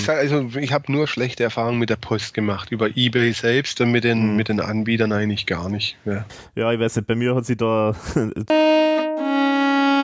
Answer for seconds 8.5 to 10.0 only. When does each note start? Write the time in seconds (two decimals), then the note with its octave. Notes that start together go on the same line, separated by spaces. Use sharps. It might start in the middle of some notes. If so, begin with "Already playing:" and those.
Already playing: D#4
9.22 C#4